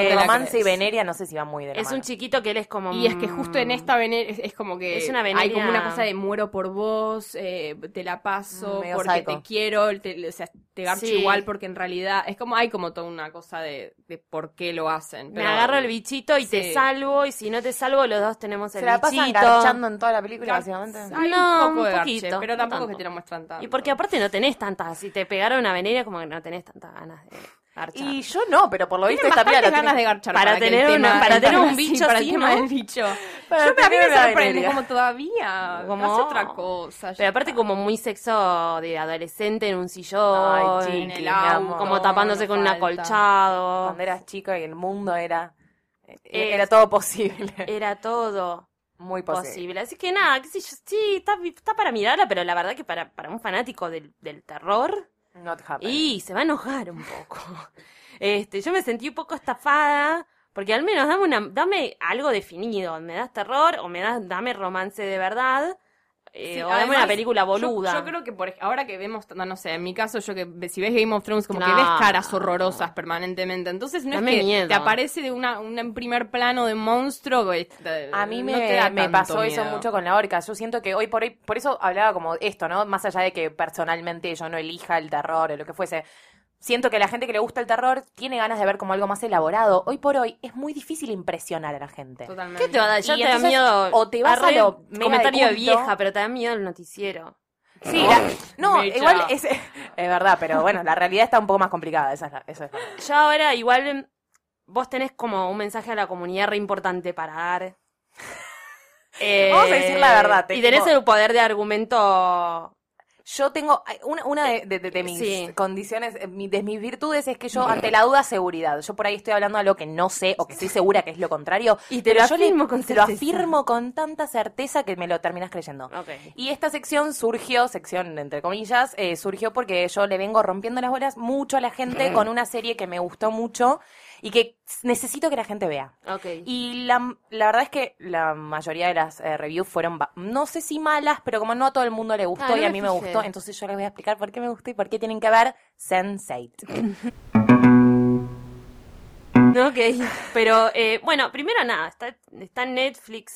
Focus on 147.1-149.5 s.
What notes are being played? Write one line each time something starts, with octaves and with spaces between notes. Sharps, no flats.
A2
B2
B2
B2